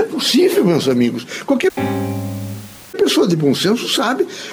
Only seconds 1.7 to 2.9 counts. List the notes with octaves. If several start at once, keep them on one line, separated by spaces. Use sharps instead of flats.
G#2 G3 C4 C#4 G4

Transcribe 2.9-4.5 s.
pessoa de bom senso sabe